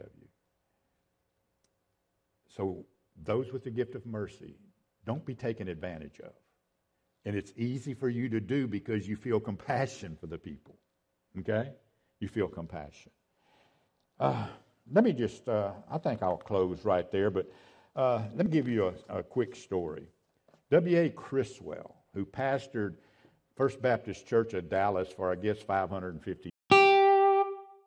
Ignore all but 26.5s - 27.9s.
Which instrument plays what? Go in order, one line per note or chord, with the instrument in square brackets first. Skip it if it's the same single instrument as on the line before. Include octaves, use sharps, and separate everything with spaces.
[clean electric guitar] G4